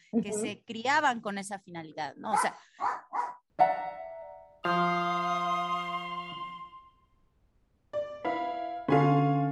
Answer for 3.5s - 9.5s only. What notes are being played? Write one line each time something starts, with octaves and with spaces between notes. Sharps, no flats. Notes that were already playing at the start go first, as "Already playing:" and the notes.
D5 E5 F#5 A#5
F3 F5 C6 D#6
D5
E4 B4 F5
D3 C#4 A4 B4 F5 G#5 B5 C6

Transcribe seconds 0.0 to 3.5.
que se criaban con esa finalidad, ¿no? O sea,